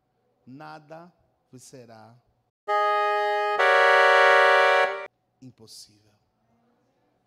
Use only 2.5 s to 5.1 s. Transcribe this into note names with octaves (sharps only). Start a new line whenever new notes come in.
G#4 D#5
G4 A#4 C#5 D5 E5 F#5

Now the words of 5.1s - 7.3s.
impossível.